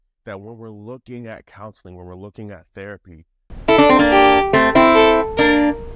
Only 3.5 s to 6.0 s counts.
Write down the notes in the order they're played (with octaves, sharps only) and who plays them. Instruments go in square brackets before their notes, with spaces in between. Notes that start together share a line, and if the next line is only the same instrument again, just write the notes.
[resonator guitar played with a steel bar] E4 [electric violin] A4
[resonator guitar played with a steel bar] D4
C4
A#3 D4
[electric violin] G4
[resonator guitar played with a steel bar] A3 C4
C4 E4
[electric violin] A4
[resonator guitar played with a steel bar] A#3 D4 [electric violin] A#4